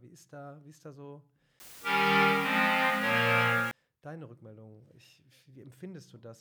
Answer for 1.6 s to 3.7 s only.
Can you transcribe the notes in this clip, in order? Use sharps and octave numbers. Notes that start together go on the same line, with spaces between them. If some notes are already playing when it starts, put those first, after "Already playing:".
D#3 G3 C#4 G4 A#4
F3 G#3 C4
A#2 F3 A#3 A#4 C#5